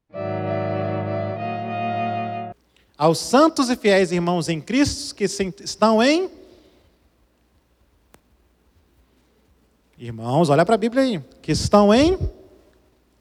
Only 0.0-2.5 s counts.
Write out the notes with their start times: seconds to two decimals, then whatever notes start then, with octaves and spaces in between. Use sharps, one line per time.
0.13 G#2 D#3 F#3 D5 E5
0.44 D5 E5
1.06 D5 E5
1.37 A2 F#3 D#5 F5
1.69 D#5 F5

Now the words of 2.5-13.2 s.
Aos santos e fiéis irmãos em Cristo que estão em. Irmãos, olha para a Bíblia aí. Que estão em.